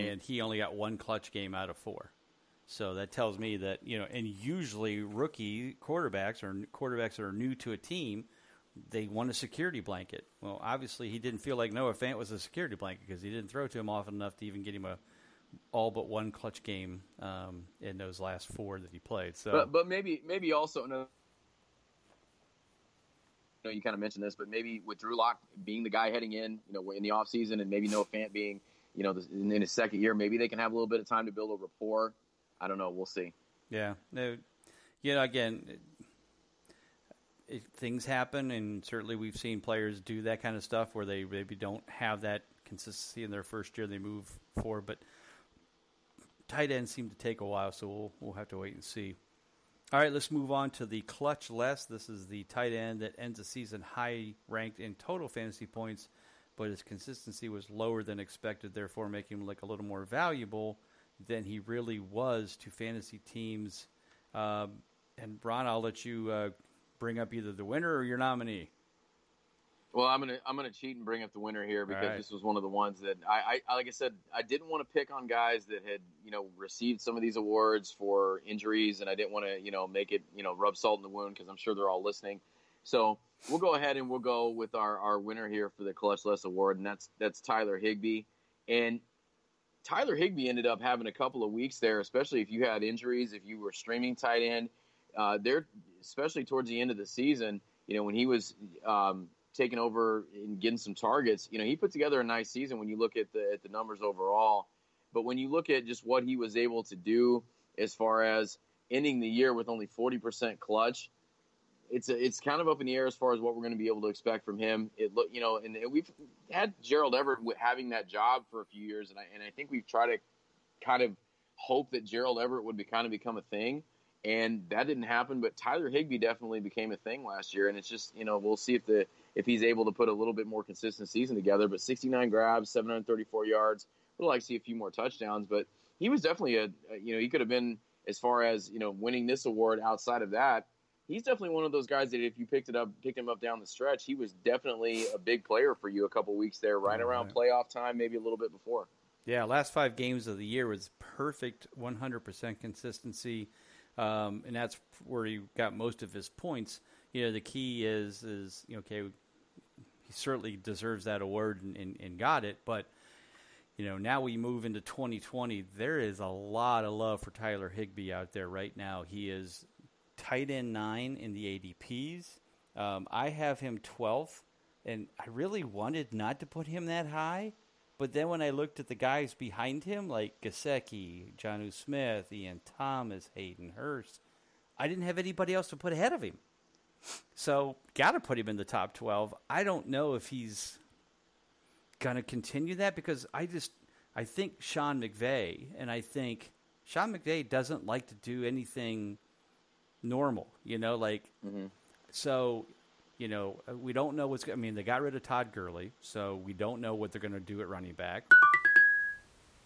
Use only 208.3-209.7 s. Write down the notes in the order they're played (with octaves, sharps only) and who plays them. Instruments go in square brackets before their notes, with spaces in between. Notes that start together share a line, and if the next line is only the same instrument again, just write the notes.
[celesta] F#6
D6
B6
G#6
G#6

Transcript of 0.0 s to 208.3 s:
and he only got one clutch game out of four. So that tells me that you know, and usually rookie quarterbacks or quarterbacks that are new to a team, they want a security blanket. Well, obviously he didn't feel like Noah Fant was a security blanket because he didn't throw to him often enough to even get him a all but one clutch game um, in those last four that he played. So, But but maybe maybe also no. You know, you kind of mentioned this, but maybe with Drew Lock being the guy heading in, you know, in the offseason, and maybe Noah Fant being, you know, in his second year, maybe they can have a little bit of time to build a rapport. I don't know. We'll see. Yeah. No, you know, again, it, things happen, and certainly we've seen players do that kind of stuff where they maybe don't have that consistency in their first year. They move forward, but tight ends seem to take a while, so we'll we'll have to wait and see. All right, let's move on to the clutch less. This is the tight end that ends the season high ranked in total fantasy points, but his consistency was lower than expected, therefore making him look a little more valuable than he really was to fantasy teams. Um, and Ron, I'll let you uh, bring up either the winner or your nominee. Well, I'm gonna I'm gonna cheat and bring up the winner here because right. this was one of the ones that I, I like I said I didn't want to pick on guys that had you know received some of these awards for injuries and I didn't want to you know make it you know rub salt in the wound because I'm sure they're all listening. So we'll go ahead and we'll go with our, our winner here for the Clutch Less Award and that's that's Tyler Higbee and Tyler Higbee ended up having a couple of weeks there, especially if you had injuries, if you were streaming tight end. Uh, there, especially towards the end of the season, you know when he was um, taking over and getting some targets. You know, he put together a nice season when you look at the at the numbers overall. But when you look at just what he was able to do as far as ending the year with only 40% clutch, it's a, it's kind of up in the air as far as what we're going to be able to expect from him. It look, you know, and we've had Gerald Everett having that job for a few years, and I and I think we've tried to kind of hope that Gerald Everett would be kind of become a thing, and that didn't happen. But Tyler Higbee definitely became a thing last year, and it's just you know we'll see if the if he's able to put a little bit more consistent season together. But 69 grabs, 734 yards. We'd like to see a few more touchdowns, but he was definitely a, a you know he could have been as far as you know winning this award outside of that. He's definitely one of those guys that if you picked it up, picked him up down the stretch, he was definitely a big player for you a couple weeks there, right around playoff time, maybe a little bit before. Yeah, last five games of the year was perfect, 100% consistency, um, and that's where he got most of his points. You know, the key is is you know, okay, he certainly deserves that award and, and, and got it, but you know, now we move into 2020. There is a lot of love for Tyler Higbee out there right now. He is tight end nine in the ADPs. Um, I have him 12th, and I really wanted not to put him that high. But then when I looked at the guys behind him, like Gesicki, Jonnu Smith, Ian Thomas, Hayden Hurst, I didn't have anybody else to put ahead of him. So, got to put him in the top 12. I don't know if he's going to continue that because I just I think Sean McVay and I think Sean McVay doesn't like to do anything normal, you know, like mm-hmm. so you know, we don't know what's I mean, they got rid of Todd Gurley, so we don't know what they're going to do at running back.